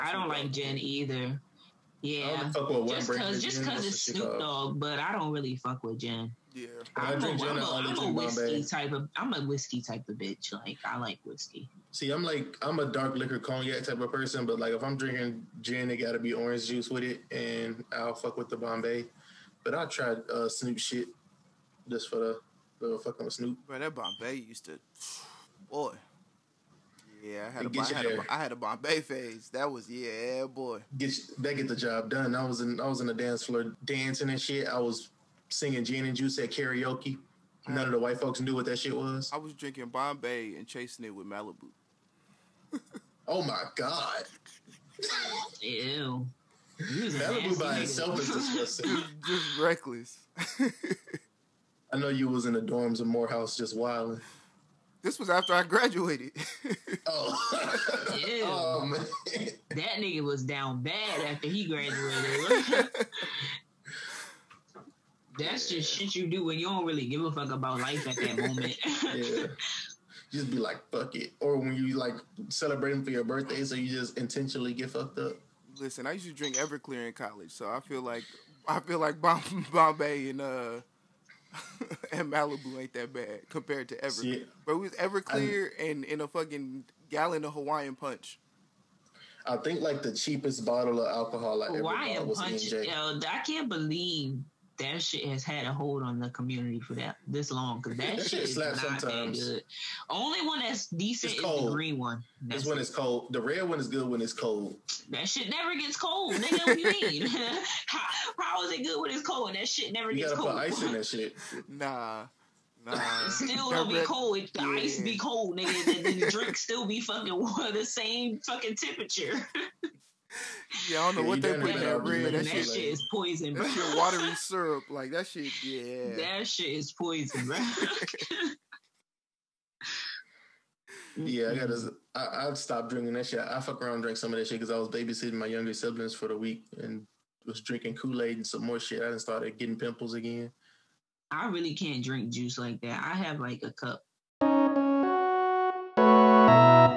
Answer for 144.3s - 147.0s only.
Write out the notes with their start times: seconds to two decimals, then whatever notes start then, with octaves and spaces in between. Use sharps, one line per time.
144.41 C#4 D#4
144.76 C#4
145.03 F#4
145.97 A3 F#4 B4 C#5
146.48 B2 E4 E5 A#5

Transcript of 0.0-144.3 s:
I don't Snoop like gin either. Yeah, don't fuck with just cause just cause it's Snoop? Dogg, but I don't really fuck with gin. Yeah. I I'm, drink a, gin, I'm, I a, only I'm a whiskey type of I'm a whiskey type of bitch. Like I like whiskey. See, I'm like I'm a dark liquor cognac type of person, but like if I'm drinking gin, it gotta be orange juice with it, and I'll fuck with the Bombay. But I tried uh, Snoop shit just for the little fucking with Snoop. Bro, that Bombay used to, boy. Yeah, I had a, It gets I had you a, there. I had a Bombay phase. That was yeah, boy. Get that get the job done. I was in I was in the dance floor dancing and shit. I was singing gin and juice at karaoke. None of the white folks knew what that shit was. I was drinking Bombay and chasing it with Malibu. Oh my god, Ew. You was a Malibu by itself is disgusting. Just reckless. I know you was in the dorms of Morehouse just wilding. this was after I graduated. Oh, Ew. oh man. That nigga was down bad after he graduated. That's just shit you do when you don't really give a fuck about life at that moment. yeah. Just be like, fuck it. Or when you like celebrating for your birthday, so you just intentionally get fucked up. Listen, I used to drink Everclear in college, so I feel like I feel like Bom- Bombay and uh and Malibu ain't that bad compared to Everclear. See, but it was Everclear and in a fucking gallon of Hawaiian Punch. I think like the cheapest bottle of alcohol I ever bought Hawaiian was punch. NJ. Yo, I can't believe that shit has had a hold on the community for that this long because that, That shit shit is slaps not sometimes. that good. Only one that's decent It's is the green one. It's That's when it. it's cold. The red one is good when it's cold. That shit never gets cold, nigga. What you mean? how, how is it good when it's cold? That shit never You gets gotta cold. put ice in that shit. Nah, nah. It still That don't be cold. It- The ice be cold, nigga. The, the drink still be fucking the same fucking temperature. Yeah, I don't know Yeah, what they put in that be red. That that shit, shit is poison, bro. that shit watery syrup. Like that shit. Yeah. That shit is poison, bro. Yeah, I gotta. I, I'd stop drinking that shit. I fuck around and drink some of that shit because I was babysitting my younger siblings for the week and was drinking Kool Aid and some more shit. I done started getting pimples again. I really can't drink juice like that. I have like a cup,